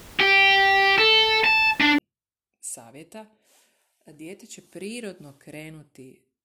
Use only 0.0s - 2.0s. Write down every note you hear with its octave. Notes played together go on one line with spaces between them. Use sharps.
G4
A4
A5
D4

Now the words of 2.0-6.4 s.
savjeta, dijete će prirodno krenuti